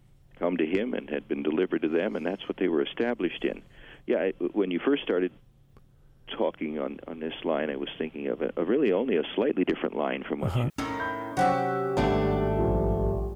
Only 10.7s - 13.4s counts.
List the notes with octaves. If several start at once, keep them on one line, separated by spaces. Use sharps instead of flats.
A2 D#3 C#4 E6
E5 B5 G6
C3 F#3 C#4 F#4 G4 C5 E5
G#1 G2 D#3 A3 D4
A#1